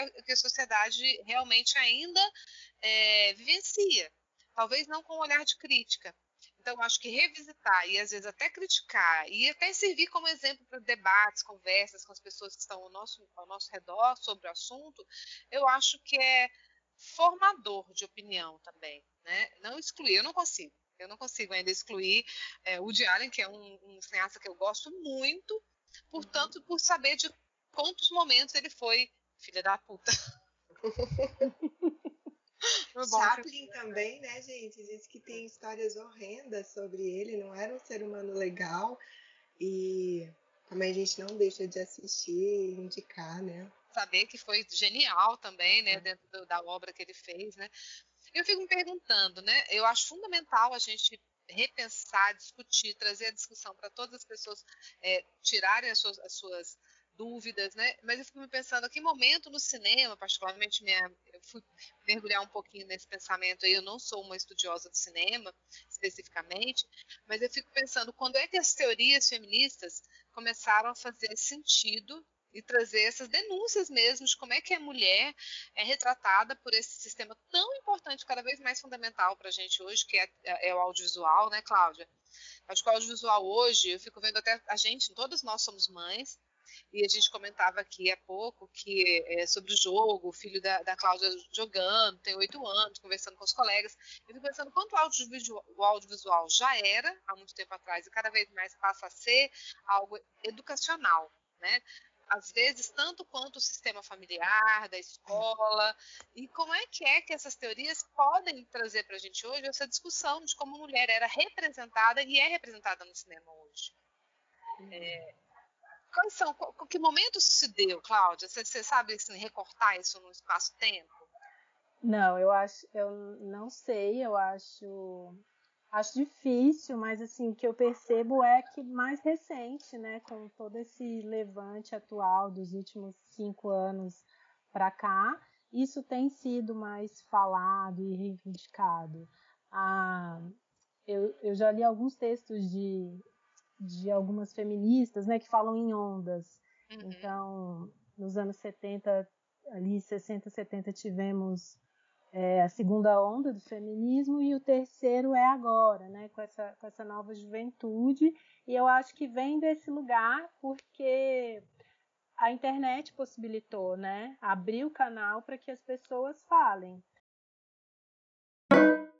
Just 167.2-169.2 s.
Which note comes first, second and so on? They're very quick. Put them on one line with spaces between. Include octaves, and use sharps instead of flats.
C#4 B4 D#4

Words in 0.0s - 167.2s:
a, que a sociedade realmente ainda é, vivencia. Talvez não com um olhar de crítica. Então, acho que revisitar e às vezes até criticar e até servir como exemplo para debates, conversas com as pessoas que estão ao nosso, ao nosso redor sobre o assunto, eu acho que é formador de opinião também, né? Não excluir, eu não consigo. Eu não consigo ainda excluir é, o Allen, que é um, um cineasta que eu gosto muito, portanto, por saber de quantos momentos ele foi filha da puta. Chaplin também, né, gente? Diz que tem histórias horrendas sobre ele, não era um ser humano legal. E também a gente não deixa de assistir e indicar, né? Saber que foi genial também, né, dentro do, da obra que ele fez, né. Eu fico me perguntando, né, eu acho fundamental a gente repensar, discutir, trazer a discussão para todas as pessoas é, tirarem as suas, as suas dúvidas, né? Mas eu fico me pensando a que momento no cinema, particularmente minha, eu fui mergulhar um pouquinho nesse pensamento aí, eu não sou uma estudiosa do cinema especificamente, mas eu fico pensando quando é que as teorias feministas começaram a fazer sentido e trazer essas denúncias mesmo de como é que a mulher é retratada por esse sistema tão importante, cada vez mais fundamental para a gente hoje, que é, é, o audiovisual, né, Cláudia? Acho que o audiovisual hoje, eu fico vendo até a gente, todas nós somos mães, e a gente comentava aqui há pouco que é, sobre o jogo, o filho da, da Cláudia jogando, tem oito anos, conversando com os colegas. Eu fico pensando quanto o audiovisual, o audiovisual já era há muito tempo atrás e cada vez mais passa a ser algo educacional. Né? Às vezes, tanto quanto o sistema familiar, da escola, e como é que é que essas teorias podem trazer para a gente hoje essa discussão de como a mulher era representada e é representada no cinema hoje. Uhum. É, quais são, que momento se deu, Cláudia? Você, você sabe assim, recortar isso no espaço-tempo? Não, eu acho, eu não sei, eu acho Acho difícil, mas assim, o que eu percebo é que mais recente, né, com todo esse levante atual dos últimos cinco anos para cá, isso tem sido mais falado e reivindicado. Ah, eu, eu já li alguns textos de, de algumas feministas né, que falam em ondas. Uhum. Então, nos anos 70, ali 60, 70, tivemos é, a segunda onda do feminismo e o terceiro é agora, né, com essa, com essa nova juventude. E eu acho que vem desse lugar porque a internet possibilitou, né, abrir o canal para que as pessoas falem.